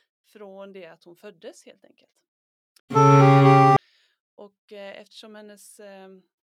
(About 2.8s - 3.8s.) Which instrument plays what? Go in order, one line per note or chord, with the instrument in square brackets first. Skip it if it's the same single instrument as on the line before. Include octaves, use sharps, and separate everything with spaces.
[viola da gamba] C#3 [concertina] A4
[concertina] G4
G4